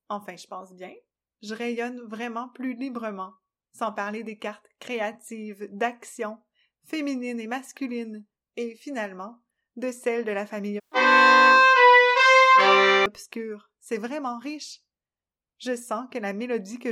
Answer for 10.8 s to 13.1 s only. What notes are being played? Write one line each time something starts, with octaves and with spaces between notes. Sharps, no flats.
B3 D4 F#4 C5
B4
C5
G3 C4 G4 D5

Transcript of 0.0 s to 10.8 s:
enfin je pense bien, je rayonne vraiment plus librement, sans parler des cartes créatives, d'action, féminines et masculines, et finalement de celle de la famille